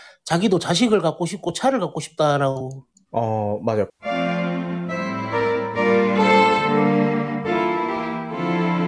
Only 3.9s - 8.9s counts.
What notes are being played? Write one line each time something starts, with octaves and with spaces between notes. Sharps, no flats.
F3 A3 C4 F4 D5 F5
A2 G3 C4 E4 C5 E5
A#4 D5
A#2 G3 D4 F4 A#4 D5
A4 C5
D3 G3 A#3
E3 A#3 E4 F4 A4
G4
D3 F3 C4 E4 F4 A4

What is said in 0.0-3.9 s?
자기도 자식을 갖고 싶고 차를 갖고 싶다라고. 어, 맞아요.